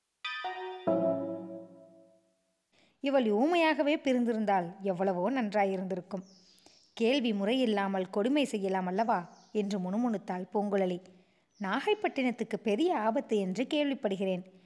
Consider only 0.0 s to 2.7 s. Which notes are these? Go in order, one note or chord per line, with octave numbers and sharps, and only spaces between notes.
B5 D6 D#6 G6 A6
F#4 A#5
A2 F3 F#3 C#4 E4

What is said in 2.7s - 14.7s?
இவள் ஊமையாகவே பிரிந்திருந்தால் எவ்வளவோ நன்றாயிருந்திருக்கும். கேள்வி முறையில்லாமல் கொடுமை செய்யலாம் அல்லவா? என்று முணுமுணுத்தாள் பூங்குழலி. நாகைப்பட்டினத்துக்கு பெரிய ஆபத்து என்று கேள்விப்படுகிறேன்.